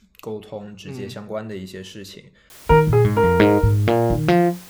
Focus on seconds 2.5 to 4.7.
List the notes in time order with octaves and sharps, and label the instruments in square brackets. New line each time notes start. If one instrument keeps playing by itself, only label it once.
[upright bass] D#3 [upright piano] A#4
[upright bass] A#2
[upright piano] G#4
[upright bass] G#2
[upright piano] A#4
[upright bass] F2
G#2
G#2
A#2
D#3
F3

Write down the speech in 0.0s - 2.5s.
沟通直接相关的一些事情。